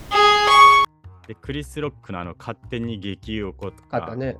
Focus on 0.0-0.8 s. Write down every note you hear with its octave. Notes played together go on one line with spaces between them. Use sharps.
G#4
C#6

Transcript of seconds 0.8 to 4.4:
で、クリス・ロックのあの、勝手に激横とか、あったね。